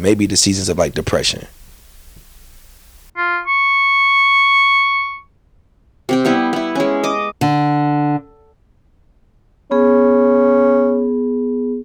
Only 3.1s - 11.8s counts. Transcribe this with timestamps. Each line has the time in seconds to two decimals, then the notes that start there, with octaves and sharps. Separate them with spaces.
3.17 F4
3.47 C#6
6.09 C3 C4 G5
6.25 G3 B3 E4
6.53 B3 E4
6.75 G#3 C#4
7.03 D#5 D6
7.41 D3
9.71 B3 C#4 G#4